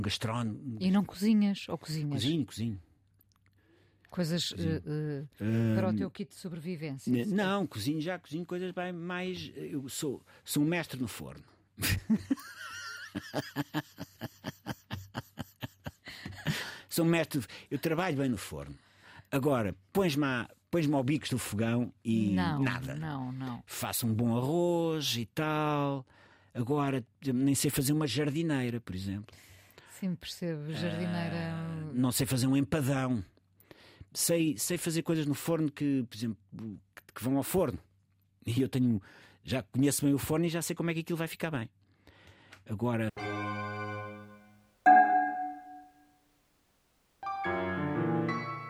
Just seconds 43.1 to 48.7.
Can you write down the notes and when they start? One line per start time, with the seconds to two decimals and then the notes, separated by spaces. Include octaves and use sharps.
43.17 G#2 C5 F#5 D6
44.86 D4 F#5
47.23 G5 D6
47.44 F#2 F4 G#6 C#7
47.77 D3
47.95 A#2 D3 E3
48.29 C#6 E6 B6